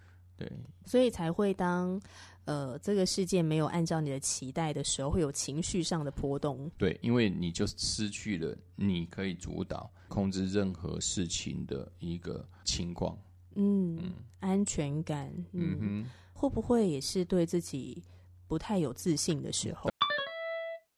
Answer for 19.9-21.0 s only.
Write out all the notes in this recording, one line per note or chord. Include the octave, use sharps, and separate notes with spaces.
D6
D5
C#5
E5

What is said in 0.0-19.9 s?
对，所以才会当呃这个事件没有按照你的期待的时候，会有情绪上的波动。对，因为你就失去了你可以主导、控制任何事情的一个情况。嗯，嗯安全感。嗯，嗯哼，会不会也是对自己不太有自信的时候？